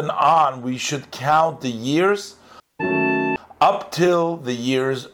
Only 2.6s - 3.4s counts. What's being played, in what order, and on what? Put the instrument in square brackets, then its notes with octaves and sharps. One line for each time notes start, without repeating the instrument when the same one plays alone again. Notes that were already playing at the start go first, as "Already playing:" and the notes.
[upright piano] D#3 F#3 A3 C#4 [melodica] A5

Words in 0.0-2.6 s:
and on, we should count the years